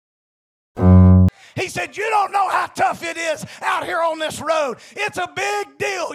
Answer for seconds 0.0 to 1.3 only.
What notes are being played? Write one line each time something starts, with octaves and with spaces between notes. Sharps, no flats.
F#2